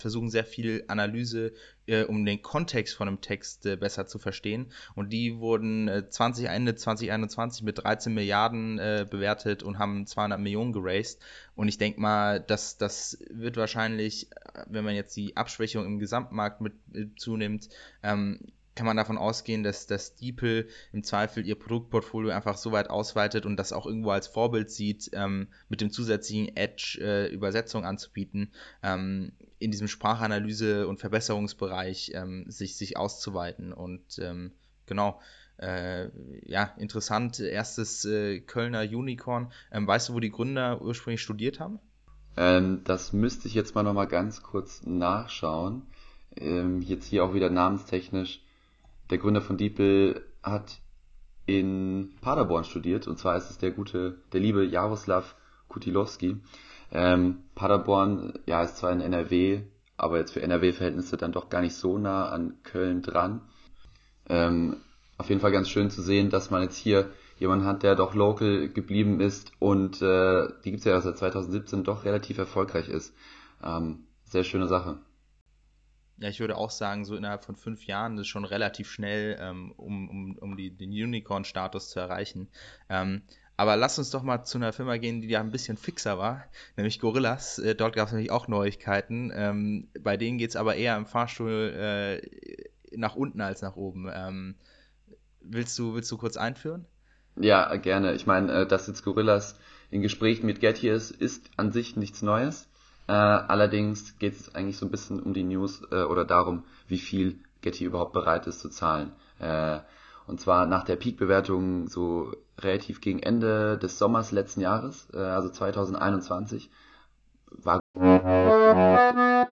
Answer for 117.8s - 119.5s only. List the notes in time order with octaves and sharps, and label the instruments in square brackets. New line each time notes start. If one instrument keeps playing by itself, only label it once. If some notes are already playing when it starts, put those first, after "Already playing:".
[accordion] F#2
F#2
A3
F#2
B3
B3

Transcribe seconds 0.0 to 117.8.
versuchen sehr viel Analyse, äh, um den Kontext von einem Text äh, besser zu verstehen. Und die wurden äh, 20, Ende 2021 mit 13 Milliarden äh, bewertet und haben 200 Millionen geraced. Und ich denke mal, dass das wird wahrscheinlich, äh, wenn man jetzt die Abschwächung im Gesamtmarkt mit äh, zunimmt, ähm, kann man davon ausgehen, dass, dass DeepL im Zweifel ihr Produktportfolio einfach so weit ausweitet und das auch irgendwo als Vorbild sieht, ähm, mit dem zusätzlichen Edge äh, Übersetzung anzubieten, ähm, in diesem Sprachanalyse- und Verbesserungsbereich ähm, sich, sich auszuweiten. Und ähm, genau, äh, ja, interessant, erstes äh, Kölner Unicorn. Ähm, weißt du, wo die Gründer ursprünglich studiert haben? Ähm, das müsste ich jetzt mal nochmal ganz kurz nachschauen. jetzt hier auch wieder namenstechnisch der Gründer von DeepL hat in Paderborn studiert und zwar ist es der gute, der liebe Jaroslav Kutilowski. Ähm, Paderborn, ja, ist zwar in NRW, aber jetzt für NRW-Verhältnisse dann doch gar nicht so nah an Köln dran. Ähm, auf jeden Fall ganz schön zu sehen, dass man jetzt hier jemanden hat, der doch local geblieben ist und äh, die gibt's ja seit 2017 doch relativ erfolgreich ist. Ähm, sehr schöne Sache. Ja, ich würde auch sagen, so innerhalb von fünf Jahren ist schon relativ schnell, ähm, um, um, um die, den Unicorn-Status zu erreichen. Ähm, aber lass uns doch mal zu einer Firma gehen, die ja ein bisschen fixer war, nämlich Gorillas. Äh, dort gab es nämlich auch Neuigkeiten. Ähm, bei denen geht es aber eher im Fahrstuhl äh, nach unten als nach oben. Ähm, willst, du, willst du kurz einführen? Ja, gerne. Ich meine, äh, dass jetzt Gorillas in Gesprächen mit Getty ist, ist an sich nichts Neues. Äh, allerdings geht es eigentlich so ein bisschen um die News äh, oder darum, wie viel Getty überhaupt bereit ist zu zahlen. Äh, und zwar nach der Peak-Bewertung so relativ gegen Ende des Sommers letzten Jahres, äh, also 2021, war